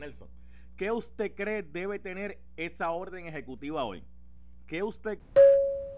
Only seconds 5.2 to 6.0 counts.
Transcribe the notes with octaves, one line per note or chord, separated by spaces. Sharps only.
C#5